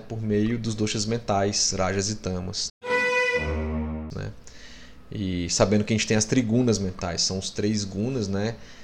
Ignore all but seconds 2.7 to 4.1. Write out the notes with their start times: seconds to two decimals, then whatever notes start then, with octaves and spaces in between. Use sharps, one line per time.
2.87 B4
3.40 D#2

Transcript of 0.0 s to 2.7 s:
Por meio dos doshas mentais, Rajas e Tamas.